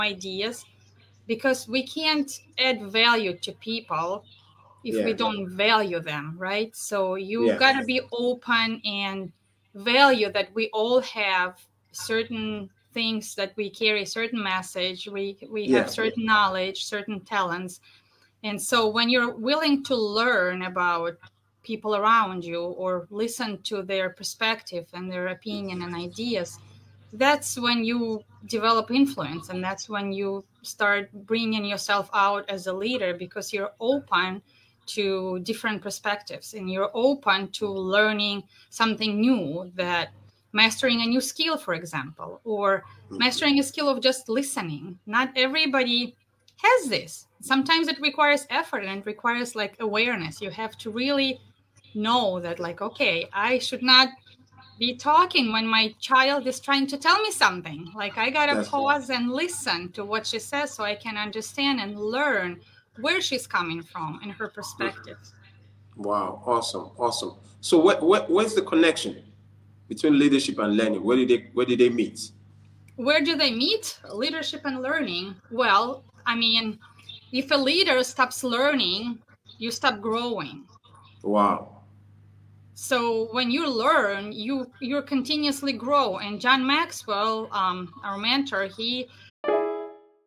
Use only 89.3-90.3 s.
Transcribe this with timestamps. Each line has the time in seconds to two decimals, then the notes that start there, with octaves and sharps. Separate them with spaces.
89.44 D5
89.48 G#4
89.52 E4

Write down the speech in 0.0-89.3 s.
ideas because we can't add value to people if we don't value them, right? So you Yeah. got to be open and value that we all have certain things that we carry certain message we we Yeah. have certain knowledge certain talents and so when you're willing to learn about people around you or listen to their perspective and their opinion and ideas that's when you develop influence and that's when you start bringing yourself out as a leader because you're open to different perspectives and you're open to learning something new that mastering a new skill for example or mm-hmm. mastering a skill of just listening. Not everybody has this. Sometimes it requires effort and it requires like awareness. You have to really know that like okay i should not be talking when my child is trying to tell me something. Like i gotta That's right. pause and listen to what she says so i can understand and learn where she's coming from and her perspective Wow, awesome, awesome. So, where, where, where's the connection between leadership and learning? Where did they Where did they meet? where do they meet leadership and learning well i mean if a leader stops learning you stop growing Wow, so when you learn you you continuously grow and john maxwell um, our mentor he